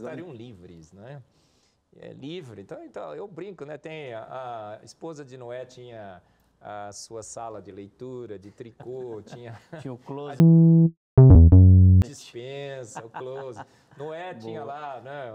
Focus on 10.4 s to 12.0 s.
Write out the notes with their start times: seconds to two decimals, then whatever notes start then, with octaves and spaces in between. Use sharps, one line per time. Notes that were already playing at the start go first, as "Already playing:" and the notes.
Already playing: E3
11.18 C3
11.30 F#2
11.35 E2
11.52 F#2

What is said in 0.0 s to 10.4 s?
estariam livres, né? É livre. Então, então, eu brinco, né? Tem a, a esposa de Noé tinha a sua sala de leitura, de tricô, tinha, tinha o closet.